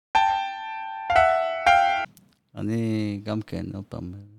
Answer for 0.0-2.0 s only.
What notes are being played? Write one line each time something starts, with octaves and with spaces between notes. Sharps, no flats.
G5 A5
F5
E5 F#5
F5 G5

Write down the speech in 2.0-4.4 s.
אני גם כן, עוד פעם,